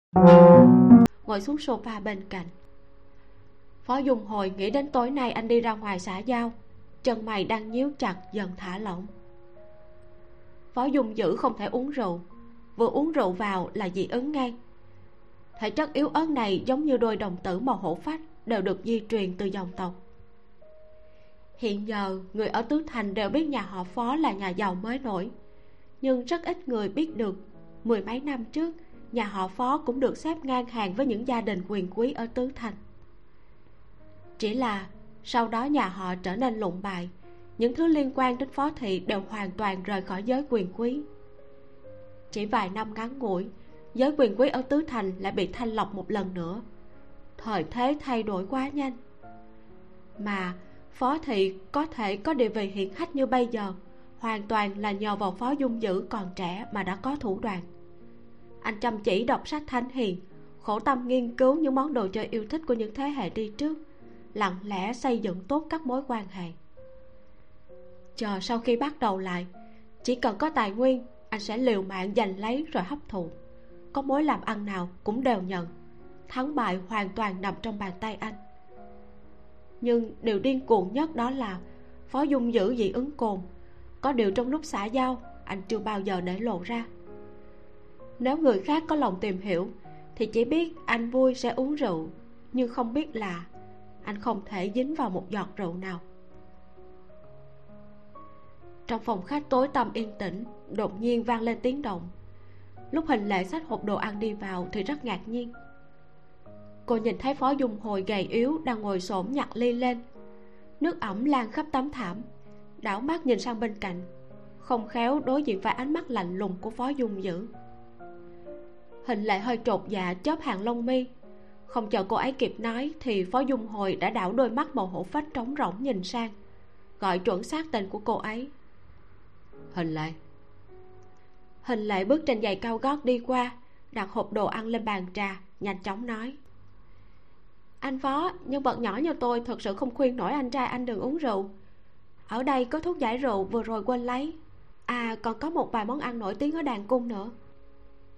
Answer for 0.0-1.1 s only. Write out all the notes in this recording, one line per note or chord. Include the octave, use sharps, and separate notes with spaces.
F3 F#3
B2
A#3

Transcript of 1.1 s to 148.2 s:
ngồi xuống sofa bên cạnh. Phó dung hồi nghĩ đến tối nay anh đi ra ngoài xã giao, chân mày đang nhíu chặt dần thả lỏng. Phó dung dữ không thể uống rượu, vừa uống rượu vào là dị ứng ngay. Thể chất yếu ớt này giống như đôi đồng tử màu hổ phách đều được di truyền từ dòng tộc hiện giờ, người ở tứ thành đều biết nhà họ phó là nhà giàu mới nổi. Nhưng rất ít người biết được, mười mấy năm trước, nhà họ phó cũng được xếp ngang hàng với những gia đình quyền quý ở tứ thành. Chỉ là, sau đó nhà họ trở nên lụng bại, những thứ liên quan đến phó thị đều hoàn toàn rời khỏi giới quyền quý. Chỉ vài năm ngắn ngủi, giới quyền quý ở tứ thành lại bị thanh lọc một lần nữa. Thời thế thay đổi quá nhanh. Mà phó thị có thể có địa vị hiển hách như bây giờ, hoàn toàn là nhờ vào phó dung dữ còn trẻ mà đã có thủ đoạn anh chăm chỉ đọc sách thánh hiền, khổ tâm nghiên cứu những món đồ chơi yêu thích của những thế hệ đi trước, lặng lẽ xây dựng tốt các mối quan hệ. Chờ sau khi bắt đầu lại, chỉ cần có tài nguyên, anh sẽ liều mạng giành lấy rồi hấp thụ. Có mối làm ăn nào cũng đều nhận, thắng bại hoàn toàn nằm trong bàn tay anh nhưng điều điên cuồng nhất đó là phó dung giữ dị ứng cồn. Có điều trong lúc xã giao, anh chưa bao giờ để lộ ra. Nếu người khác có lòng tìm hiểu, thì chỉ biết anh vui sẽ uống rượu, nhưng không biết là anh không thể dính vào một giọt rượu nào. Trong phòng khách tối tăm yên tĩnh, đột nhiên vang lên tiếng động. Lúc hình lệ sách hộp đồ ăn đi vào thì rất ngạc nhiên cô nhìn thấy phó dung hồi gầy yếu đang ngồi xổm nhặt ly lên. Nước ẩm lan khắp tấm thảm. Đảo mắt nhìn sang bên cạnh. Không khéo đối diện phải ánh mắt lạnh lùng của phó dung dữ. Hình lệ hơi trột dạ chớp hàng lông mi. Không chờ cô ấy kịp nói thì phó dung hồi đã đảo đôi mắt màu hổ phách trống rỗng nhìn sang. Gọi chuẩn xác tên của cô ấy. Hình lệ hình lệ bước trên giày cao gót đi qua đặt hộp đồ ăn lên bàn trà nhanh chóng nói anh phó nhưng bọn nhỏ như tôi thật sự không khuyên nổi anh trai anh đừng uống rượu. Ở đây có thuốc giải rượu vừa rồi quên lấy. À còn có một vài món ăn nổi tiếng ở đàn cung nữa.